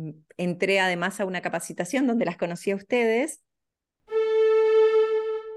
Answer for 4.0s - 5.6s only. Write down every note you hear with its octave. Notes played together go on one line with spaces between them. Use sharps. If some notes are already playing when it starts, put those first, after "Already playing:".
A4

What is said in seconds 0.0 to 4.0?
entré además a una capacitación donde las conocí a ustedes.